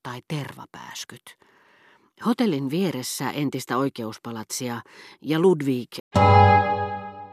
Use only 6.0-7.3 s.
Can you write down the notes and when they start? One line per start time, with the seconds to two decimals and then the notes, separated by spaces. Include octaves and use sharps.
6.15 G2 G#4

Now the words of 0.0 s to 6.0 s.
tai tervapääskyt. Hotellin vieressä entistä oikeuspalatsia ja Ludwig